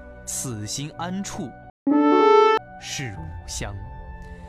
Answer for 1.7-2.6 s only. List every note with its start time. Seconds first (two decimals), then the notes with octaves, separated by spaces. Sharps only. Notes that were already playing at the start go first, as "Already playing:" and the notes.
1.87 C#4
1.91 D4 A4
2.12 F#4
2.20 G#4